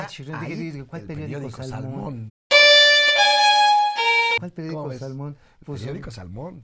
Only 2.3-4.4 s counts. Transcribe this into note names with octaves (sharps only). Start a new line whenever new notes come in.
D5
G#5
A#4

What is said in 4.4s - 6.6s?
¿Cuál periódico. Salmón? El Pues, periódico Salmón.